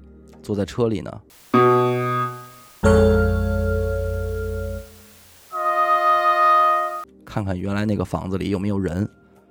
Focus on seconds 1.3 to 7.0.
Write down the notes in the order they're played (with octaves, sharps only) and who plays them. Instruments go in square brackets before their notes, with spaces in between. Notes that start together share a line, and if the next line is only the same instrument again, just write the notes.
[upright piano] B2
[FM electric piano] A1 F2 G#3 A4 C#5 F6
[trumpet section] F4 D#5 D#6